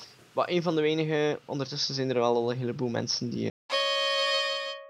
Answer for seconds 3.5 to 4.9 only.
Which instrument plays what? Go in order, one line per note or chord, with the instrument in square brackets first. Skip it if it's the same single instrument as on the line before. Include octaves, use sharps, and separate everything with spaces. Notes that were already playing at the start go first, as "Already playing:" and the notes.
[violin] C#5 D#5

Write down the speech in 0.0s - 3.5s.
maar een van de weinige, ondertussen zijn er wel al een heleboel mensen die...